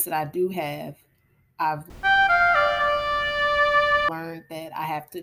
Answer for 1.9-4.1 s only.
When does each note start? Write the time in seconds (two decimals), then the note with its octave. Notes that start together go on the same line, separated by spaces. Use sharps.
2.04 G5
2.29 F5
2.55 D5
2.80 D5